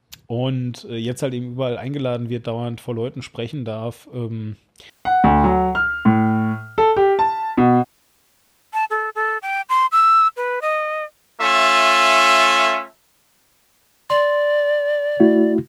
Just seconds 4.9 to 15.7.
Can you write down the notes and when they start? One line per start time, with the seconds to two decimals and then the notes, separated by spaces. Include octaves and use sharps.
5.05 F#5
5.24 D2
5.44 F#3
5.75 F6
6.05 A2
6.78 A4
6.97 G4
7.19 A5
7.58 B2
8.74 A5
8.90 A4
9.15 A4
9.42 G5
9.69 C6
9.92 E6
10.37 B4
10.62 D#5
11.40 A3 C#4 F4 E5
14.10 D5 C6
15.20 A3 E4 F#4